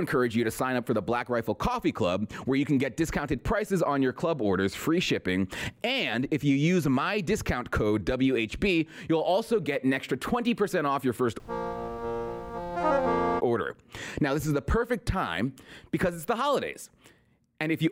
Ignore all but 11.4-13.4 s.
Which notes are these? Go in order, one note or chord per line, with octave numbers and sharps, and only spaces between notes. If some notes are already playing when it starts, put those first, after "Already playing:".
F3 A#3
A#2
A#2
F3
F3
F4
F3 D#4
C#4
C4
F2 A#3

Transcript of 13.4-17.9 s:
order. Now, this is the perfect time because it's the holidays. And if you